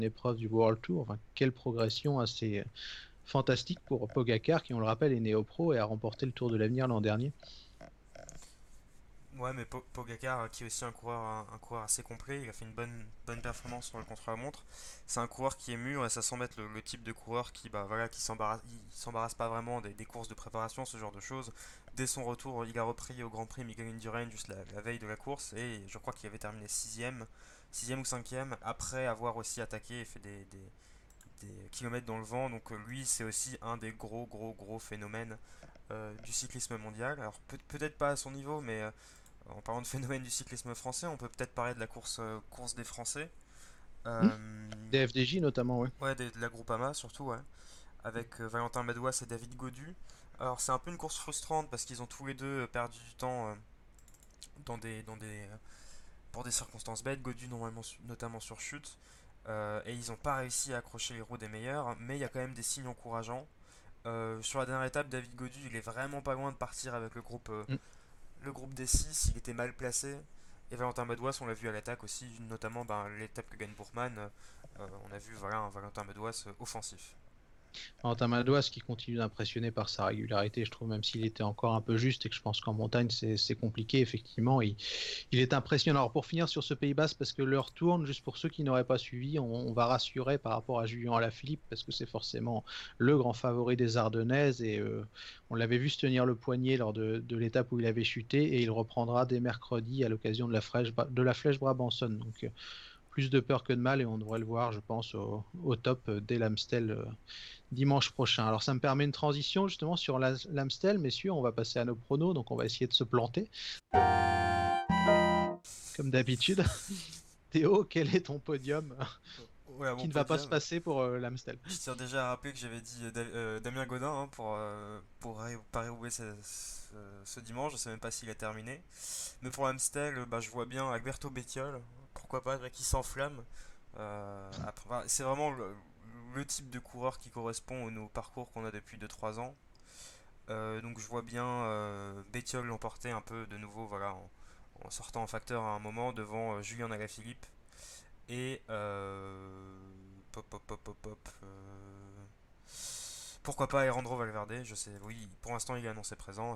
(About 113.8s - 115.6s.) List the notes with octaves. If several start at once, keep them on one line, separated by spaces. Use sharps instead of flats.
F2 G#2 F4 G4 A#4 F#5 G5
E2 F3 G#3 G5 B5
F4 A#4 D#5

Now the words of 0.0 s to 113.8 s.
épreuve du World Tour. Enfin, quelle progression assez fantastique pour Pogacar qui, on le rappelle, est néo-pro et a remporté le Tour de l'avenir l'an dernier. Ouais, mais Po- Pogacar, qui est aussi un coureur, assez complet, il a fait une bonne, bonne performance sur le contre-la-montre. C'est un coureur qui est mûr et ça semble être le, type de coureur qui, bah, voilà, qui s'embarrasse, pas vraiment des, courses de préparation, ce genre de choses. Dès son retour, il a repris au Grand Prix Miguel Indurain juste la, veille de la course et je crois qu'il avait terminé 6ème, 6ème ou 5ème après avoir aussi attaqué et fait des, des kilomètres dans le vent. Donc euh, lui, c'est aussi un des gros, gros, gros phénomènes euh, du cyclisme mondial. Alors peut- peut-être pas à son niveau, mais euh, en parlant de phénomène du cyclisme français, on peut peut-être parler de la course, euh, course des Français. Des FDJ notamment, ouais. Ouais, des- de la Groupama surtout, ouais. Avec Valentin Madouas et David Godu. Alors c'est un peu une course frustrante parce qu'ils ont tous les deux perdu du temps dans des, dans des, pour des circonstances bêtes. Godu normalement, notamment sur chute. Euh, et ils n'ont pas réussi à accrocher les roues des meilleurs. Mais il y a quand même des signes encourageants. Euh, sur la dernière étape, David Godu, il est vraiment pas loin de partir avec le groupe, euh, Mm. le groupe des 6. Il était mal placé. Et Valentin Madouas, on l'a vu à l'attaque aussi, notamment ben, l'étape que gagne Bourman. on a vu voilà, un Valentin Madouas offensif. Valentin Madouas qui continue d'impressionner par sa régularité, je trouve, même s'il était encore un peu juste et que je pense qu'en montagne c'est compliqué, effectivement, il, il est impressionnant. Alors pour finir sur ce Pays Basque, parce que l'heure tourne, juste pour ceux qui n'auraient pas suivi, on, va rassurer par rapport à Julien Alaphilippe, parce que c'est forcément le grand favori des Ardennaises et euh, on l'avait vu se tenir le poignet lors de, l'étape où il avait chuté et il reprendra dès mercredi à l'occasion de la flèche, de la flèche Brabanson. Plus de peur que de mal et on devrait le voir, je pense, au, au top euh, dès l'Amstel euh, dimanche prochain. Alors ça me permet une transition justement sur la- l'Amstel, messieurs, on va passer à nos pronos, donc on va essayer de se planter,